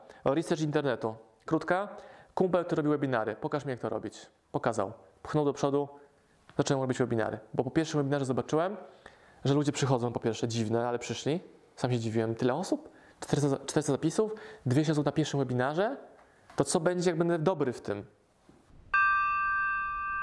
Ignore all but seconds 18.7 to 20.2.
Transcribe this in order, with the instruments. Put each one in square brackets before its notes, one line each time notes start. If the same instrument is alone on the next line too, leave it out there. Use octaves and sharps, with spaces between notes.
[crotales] D6 G6 D#7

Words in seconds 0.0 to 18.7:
research internetu. Krótka, kumpel, który robi webinary. Pokaż mi, jak to robić. Pokazał. Pchnął do przodu, zacząłem robić webinary. Bo po pierwszym webinarze zobaczyłem, że ludzie przychodzą, po pierwsze dziwne, ale przyszli. Sam się dziwiłem, tyle osób? 400, za- 400 zapisów, 200 osób na pierwszym webinarze? To co będzie, jak będę dobry w tym?